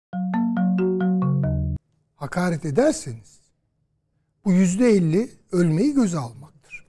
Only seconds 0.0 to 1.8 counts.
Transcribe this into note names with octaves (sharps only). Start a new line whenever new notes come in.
F#3
A#3
F#3
F#4
F#3
C#3
D#2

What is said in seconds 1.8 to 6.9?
hakaret ederseniz bu yüzde elli ölmeyi göze almaktır.